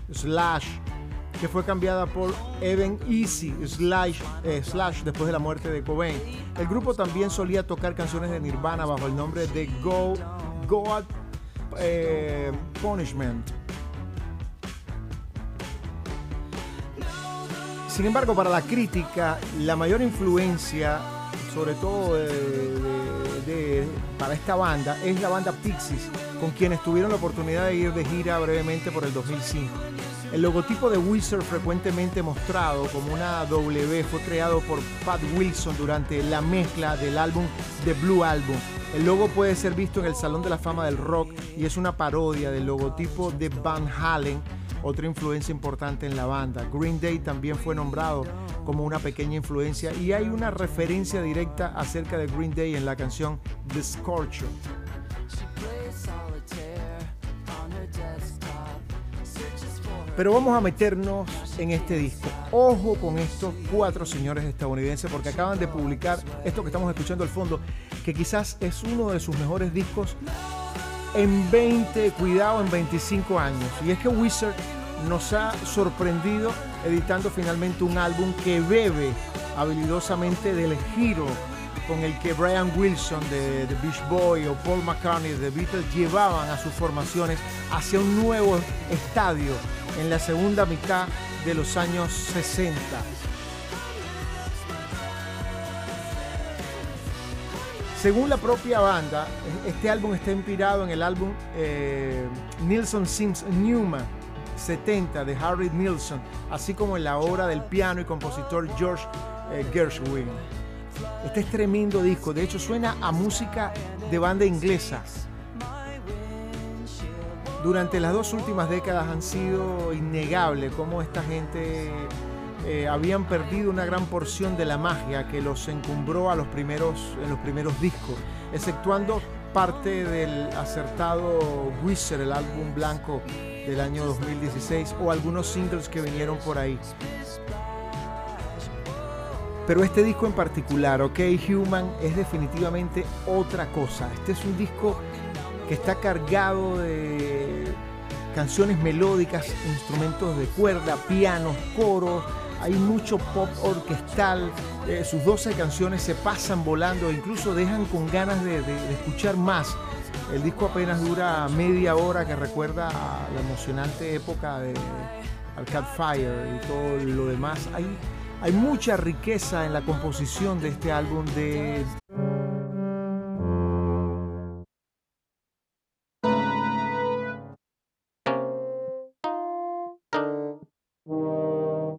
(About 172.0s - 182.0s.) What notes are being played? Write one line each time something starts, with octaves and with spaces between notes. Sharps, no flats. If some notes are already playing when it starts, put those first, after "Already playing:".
C#3 G3
G3
F2
G#1 C#3 A3 B4 A#5
C3 A#3 C4 C#4
D#4 F4
D3 D4 D#4 A#4
G2 C3 D#3